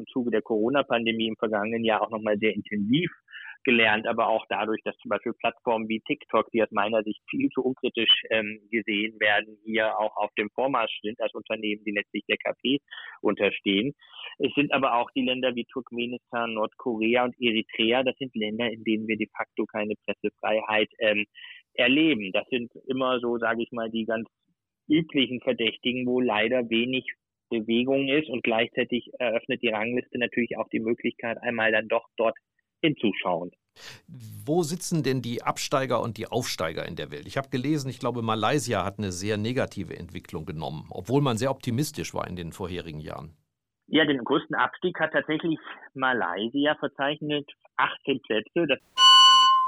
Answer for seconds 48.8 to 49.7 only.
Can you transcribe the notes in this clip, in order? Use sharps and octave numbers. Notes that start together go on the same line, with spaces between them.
C6 F#6